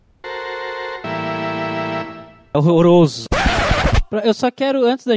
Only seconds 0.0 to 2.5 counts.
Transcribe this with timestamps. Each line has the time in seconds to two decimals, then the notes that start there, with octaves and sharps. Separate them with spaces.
0.24 F#4 A4 A#4 C5
1.04 A2 E3 G3 A#3 E4 E5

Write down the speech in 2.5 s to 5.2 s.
horroroso. Eu só quero, antes da